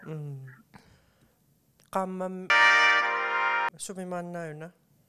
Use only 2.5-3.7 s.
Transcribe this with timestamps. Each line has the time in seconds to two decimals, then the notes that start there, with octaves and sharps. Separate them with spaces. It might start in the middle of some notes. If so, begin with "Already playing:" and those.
Already playing: A#3 D#4 G4 A#4 D5
3.00 G3 C4 F4 A#4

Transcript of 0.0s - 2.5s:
mm. qaammam